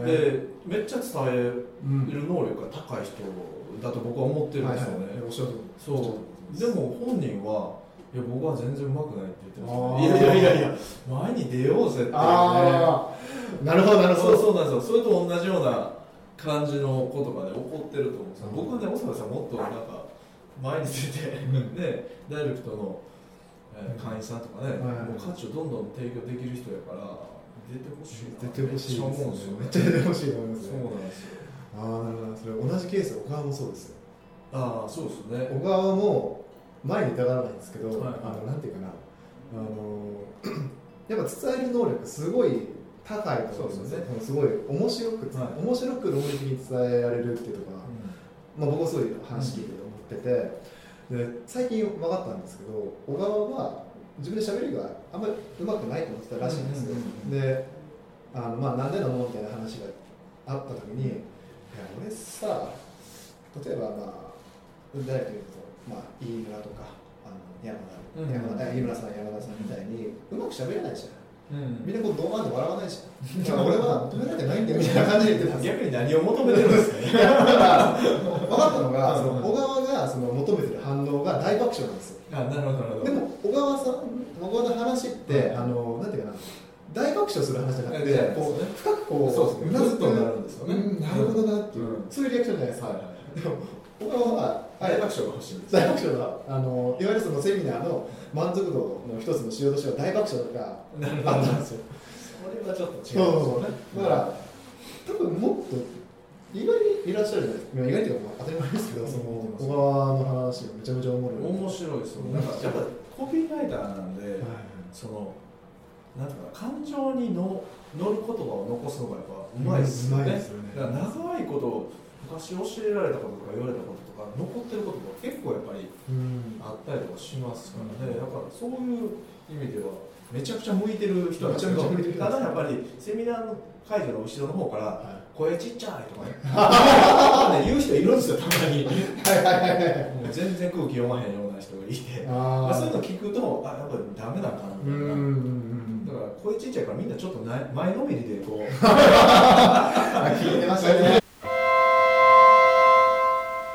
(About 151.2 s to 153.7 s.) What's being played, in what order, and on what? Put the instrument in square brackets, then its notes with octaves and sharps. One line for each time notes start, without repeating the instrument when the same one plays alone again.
[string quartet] C5 E5 F5 C6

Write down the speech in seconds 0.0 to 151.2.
でめっちゃ伝えうんる能力が高い人だと僕は思ってるんですよね、はいはい。おっしゃる通り。そう。でも本人はいや僕は全然うまくないって言ってます。ねいやいやいやいや前に出ようぜってね。ああなるほどなるほど。そうそうなんですよ。それと同じような感じのことがね起こってると思う。んですよ、うん僕はね長部さんもっとなんか前に出て、でダイレクトの、えー会員さんとかね、もう価値をどんどん提供できる人やから出てほしいな。出てほしいめっちゃ思うんですよね。めっちゃ出てほしいと思いますそうねなんですよ。ああなるほど。それ同じケース小川もそうですよ。ああそうですね。小川も前に疑わないんですけど、はいはい。あのなんていうかな。あのやっぱ伝える能力すごい高いと思うんですよそうですすごい面白く、はい。面白く論理的に伝えられるっていうところが、まあ、僕はそういう話聞いてて思ってて、で最近分かったんですけど小川は自分で喋りがあんまりうまくないと思ってたらしいんですよ、うんうんうんうんであの、まあ、なんでなのみたいな話があった時に「いや俺さ例えばまあ誰か言うと、まあ、飯村とかあの山田、うんうん山田飯村さん山田さんみたいにうまく喋れないじゃんうん。みんなこう動画で笑わないじゃ 俺は求められてないんだよ。みたいな感じで言ってたんですよ。逆に何を求めてるんですか？ねだから分かったのが、 うんその小川がその求めてる反応が大爆笑なんですよ。あなるほどなるほど。でも小川さん、小川の話って、うん。あのなんていうかな、大爆笑する話じゃなくて、こう深くこう、そうなずくグッとなるんですよね。うんなるほどなっていう、うん。そういうリアクションじゃないです。か。でも小川は大爆笑が欲しいんです。大爆笑だあのいわゆるそのセミナーの満足度の一つの指標としては大爆笑がなるほど。あったんですよ。それはちょっと違うんですそうそうだから多分もっと意外にいらっしゃるじゃないですか。意外っていうかまあ当たり前ですけどその小川の話がめちゃめちゃおもろい。面白いですよなんかやっぱコピーライターなんで、はいそのなんかな感情にの乗る言葉を残すのがやっぱうまいですよね,、ね。だから長いこと昔教えられたこととか言われたこととか残ってることが結構やっぱりうん。あったりとかしますからね、だからそういう意味ではめちゃくちゃ向いてる人なんですけどめちゃめちゃ向いてる人。ただやっぱりセミナーの会場の後ろの方から、は声ちっちゃいとかね。ね言う人いるんですよたまに。もう全然空気読まへんような人がいて。あまあ、そういうーの聞くとあやっぱりダメなんかなみたいな、うんうんうんだから声ちっちゃいからみんなちょっとな前のめりでこう。あ聞いてましたね